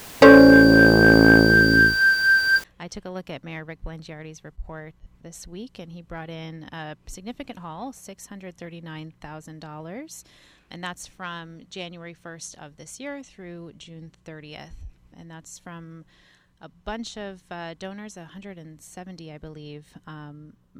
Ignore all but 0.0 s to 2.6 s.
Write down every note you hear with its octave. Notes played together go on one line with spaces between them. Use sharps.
A1 C#4 A4 C5 D5 G6